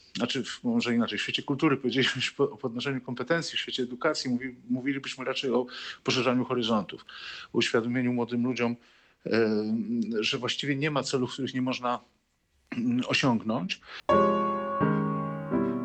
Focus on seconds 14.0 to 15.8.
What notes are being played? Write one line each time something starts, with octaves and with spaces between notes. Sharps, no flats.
C3 F3 G#3 C#5
D#3 G#3 C#4
B2 G3 C4 E4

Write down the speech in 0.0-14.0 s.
znaczy może inaczej, w świecie kultury powiedzieliśmy o podnoszeniu kompetencji, w świecie edukacji mówi, mówilibyśmy raczej o poszerzaniu horyzontów, uświadomieniu młodym ludziom, e, że właściwie nie ma celów, których nie można osiągnąć